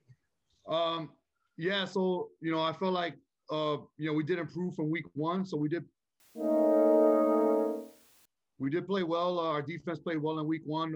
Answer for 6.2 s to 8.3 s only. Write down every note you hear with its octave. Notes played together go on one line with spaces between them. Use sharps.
A3 A#3 C#4 D#4